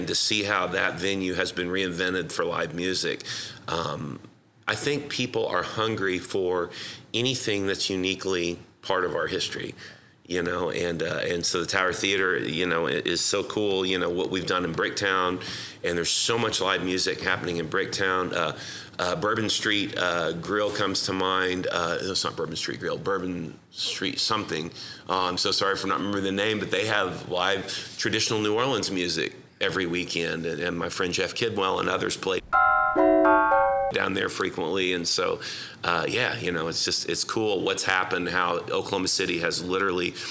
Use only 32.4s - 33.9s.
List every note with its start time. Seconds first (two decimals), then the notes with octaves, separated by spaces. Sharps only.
32.53 D#5 F#5 G5 C6 E6 F6
32.96 D#4 F#4 C#5 E5 F#5 B5
33.25 A5 B5 C#6 D#6 F6 G6
33.51 C#5 G5